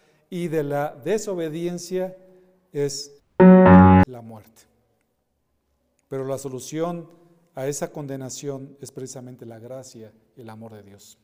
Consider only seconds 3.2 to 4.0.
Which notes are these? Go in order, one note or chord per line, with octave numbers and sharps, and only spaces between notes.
F#3
F#2